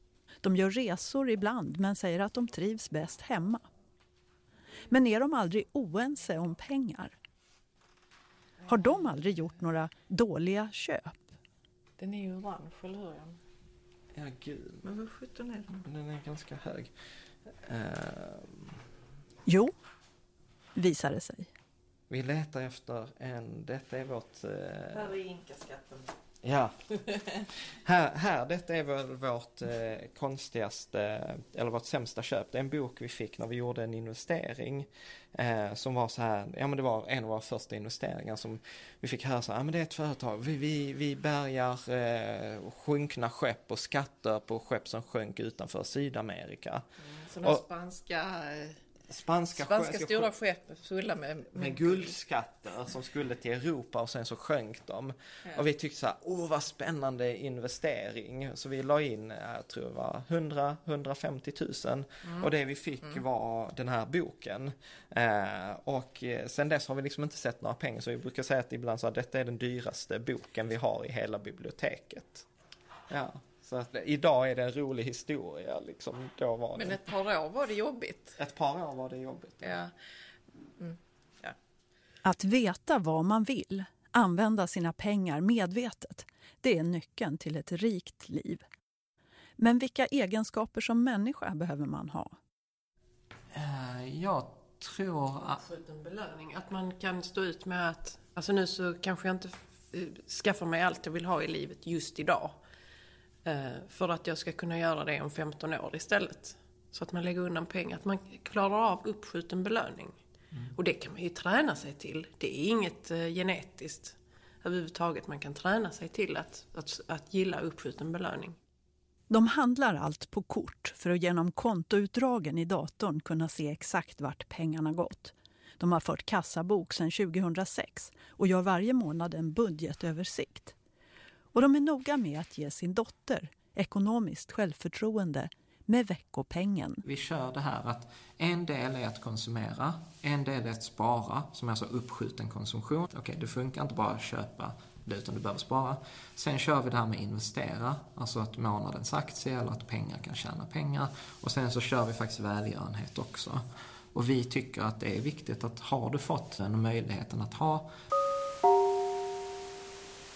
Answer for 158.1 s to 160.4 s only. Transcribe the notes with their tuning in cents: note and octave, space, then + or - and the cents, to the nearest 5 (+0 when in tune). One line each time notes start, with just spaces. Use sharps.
C#5 +0 D#6 +0
G4 +0 F#5 -45 A#5 +0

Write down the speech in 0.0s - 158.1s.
De gör resor ibland men säger att de trivs bäst hemma. Men är de aldrig oense om pengar? Har de aldrig gjort några dåliga köp? Den är ju orange, eller hur? Ja, gud. Men vad sjutton är den? Den är ganska hög. Uh... Jo, visar det sig. Vi letar efter en, detta är vårt... Uh... Här är inkaskatten. Ja. här, här, detta är väl vårt eh, konstigaste, eller vårt sämsta köp. Det är en bok vi fick när vi gjorde en investering. Eh, som var så här, ja men det var en av våra första investeringar som vi fick höra så här, ja men det är ett företag, vi, vi, vi bärgar eh, sjunkna skepp och skatter på skepp som sjönk utanför Sydamerika. Mm, sådana spanska eh, Spanska, Spanska stora skepp fulla med, med, guldskatter som skulle till Europa och sen så sjönk de. Ja. Och vi tyckte så här, åh vad spännande investering. Så vi la in, jag tror det var 100-150 000. Mm. Och det vi fick mm. var den här boken. Eh, och sen dess har vi liksom inte sett några pengar. Så vi brukar säga att ibland så att detta är den dyraste boken vi har i hela biblioteket. Ja. Så att idag är det en rolig historia liksom. Då var Men det... ett par år var det jobbigt. Ett par år var det jobbigt. Ja. Mm. ja. Att veta vad man vill, använda sina pengar medvetet, det är nyckeln till ett rikt liv. Men vilka egenskaper som människa behöver man ha? Uh, jag tror att... En belöning, att man kan stå ut med att, alltså nu så kanske jag inte skaffar mig allt jag vill ha i livet just idag. Eh, för att jag ska kunna göra det om 15 år istället. Så att man lägger undan pengar. Att man klarar av uppskjuten belöning. Mm. Och det kan man ju träna sig till. Det är inget eh, genetiskt överhuvudtaget. Man kan träna sig till att, att, att gilla uppskjuten belöning. De handlar allt på kort för att genom kontoutdragen i datorn kunna se exakt vart pengarna gått. De har fört kassabok sedan 2006 och gör varje månad en budgetöversikt. Och de är noga med att ge sin dotter ekonomiskt självförtroende med veckopengen. Vi kör det här att en del är att konsumera, en del är att spara, som är alltså uppskjuten konsumtion. Okej, okay, det funkar inte bara att köpa det utan du behöver spara. Sen kör vi det här med investera, alltså att månadens aktie eller att pengar kan tjäna pengar. Och sen så kör vi faktiskt välgörenhet också. Och vi tycker att det är viktigt att har du fått den möjligheten att ha